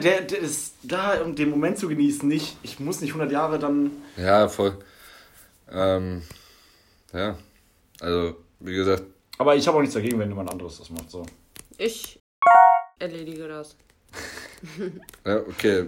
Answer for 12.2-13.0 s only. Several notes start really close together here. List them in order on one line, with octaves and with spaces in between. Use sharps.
C#6 F5 A#5 F#5